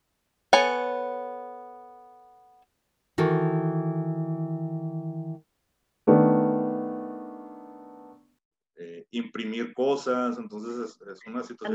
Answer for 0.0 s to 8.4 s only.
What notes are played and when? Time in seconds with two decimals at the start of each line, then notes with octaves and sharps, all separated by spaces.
0.53 B3 A4 C#5 G#5
3.18 D#3 E3 F#4 A4
6.07 D#3 A3 B3 D4